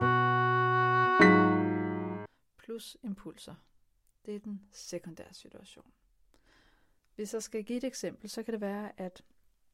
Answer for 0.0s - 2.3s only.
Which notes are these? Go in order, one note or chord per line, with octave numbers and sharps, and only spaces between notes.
B2 F#4
G#2 F#3 F4 B6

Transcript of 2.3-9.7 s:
plus impulser. Det er den sekundære situation. Hvis jeg skal give et eksempel, så kan det være, at